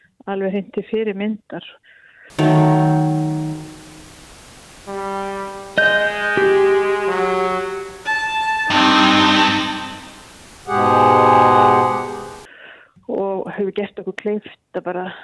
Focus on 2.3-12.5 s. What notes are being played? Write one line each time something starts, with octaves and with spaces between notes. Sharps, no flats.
D#3 F#3 A3
G3
G#3 D#5 G6
G4
F#3
A5
G2 C4 D#4
G#2 B2 G#3 G4 G#4 F#5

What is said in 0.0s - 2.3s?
alveg hindi fyrir myndar